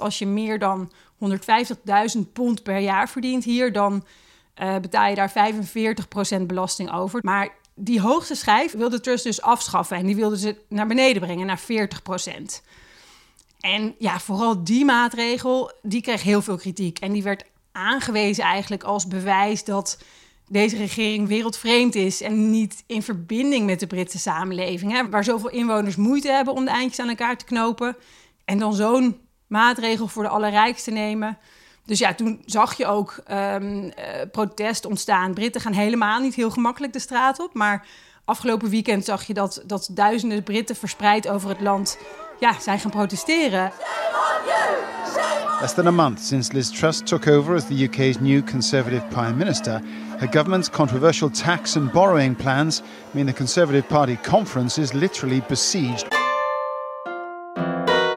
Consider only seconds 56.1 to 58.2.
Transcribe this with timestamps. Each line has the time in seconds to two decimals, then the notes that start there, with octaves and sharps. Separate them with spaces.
56.11 C5 D5 A5
57.06 F4
57.56 F2 E3
57.87 F#4 A#4 B4 D#5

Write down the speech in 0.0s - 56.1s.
Als je meer dan 150.000 pond per jaar verdient hier, dan uh, betaal je daar 45% belasting over. Maar die hoogste schijf wilde Trust dus afschaffen en die wilden ze naar beneden brengen, naar 40%. En ja, vooral die maatregel, die kreeg heel veel kritiek. En die werd aangewezen eigenlijk als bewijs dat deze regering wereldvreemd is en niet in verbinding met de Britse samenleving. Hè, waar zoveel inwoners moeite hebben om de eindjes aan elkaar te knopen. En dan zo'n maatregel voor de allerrijkste nemen. Dus ja, toen zag je ook um, uh, protest ontstaan. Britten gaan helemaal niet heel gemakkelijk de straat op. Maar afgelopen weekend zag je dat, dat duizenden Britten verspreid over het land ja, zijn gaan protesteren. Less than a month since Liz Truss took over as the UK's new Conservative Prime Minister, Her government's controversial tax and borrowing plans mean the Conservative Party conference is literally besieged